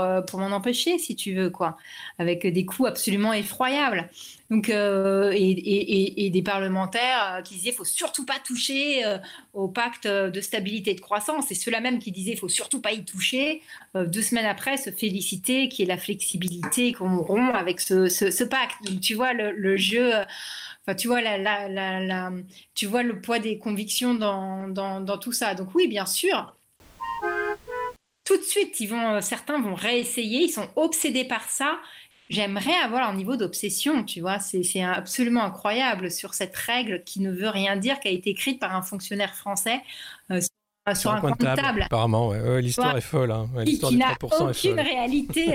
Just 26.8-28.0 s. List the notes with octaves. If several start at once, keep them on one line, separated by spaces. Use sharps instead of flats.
A#5 C6
F4 G#4 G6
A4 B4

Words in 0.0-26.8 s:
euh, pour m'en empêcher, si tu veux, quoi. Avec des coûts absolument effroyables. Donc, euh, et, des parlementaires qui disaient, faut surtout pas toucher au pacte de stabilité et de croissance. Et ceux-là même qui disaient, faut surtout pas y toucher, deux semaines après, se féliciter qu'il y ait la flexibilité qu'on rompt avec ce, pacte. Donc, tu vois le, jeu. Enfin, tu vois la, la, tu vois le poids des convictions dans, dans, dans tout ça. Donc oui, bien sûr,